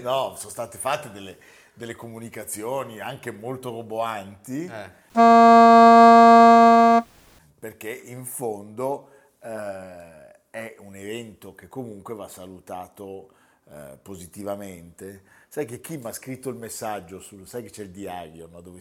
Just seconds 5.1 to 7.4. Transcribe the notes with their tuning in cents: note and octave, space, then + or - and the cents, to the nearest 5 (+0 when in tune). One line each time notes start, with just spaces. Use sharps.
A#3 -15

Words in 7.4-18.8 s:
perché in fondo eh, è un evento che comunque va salutato eh, positivamente. Sai che Kim ha scritto il messaggio, sul, sai che c'è il diario no, dove